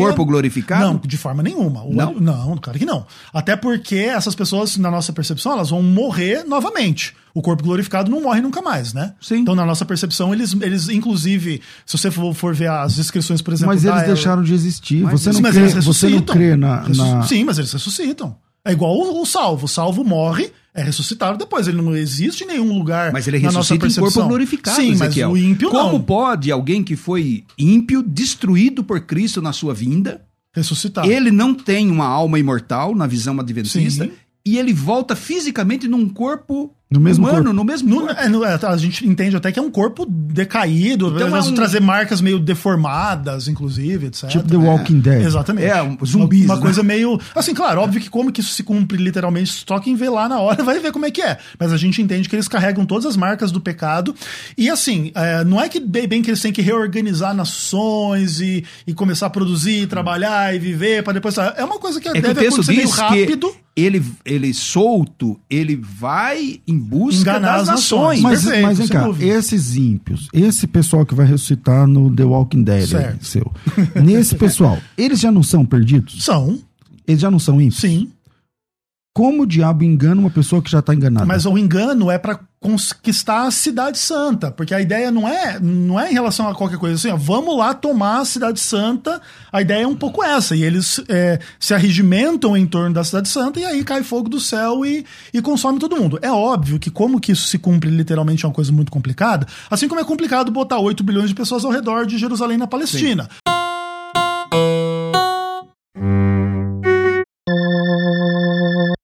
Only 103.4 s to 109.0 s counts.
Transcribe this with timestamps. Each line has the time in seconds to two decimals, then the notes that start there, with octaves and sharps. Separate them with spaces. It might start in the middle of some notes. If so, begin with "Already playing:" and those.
103.47 F4
104.15 F4
104.52 E3
105.14 F#4
105.98 G2
106.84 F#4
107.47 F3 A6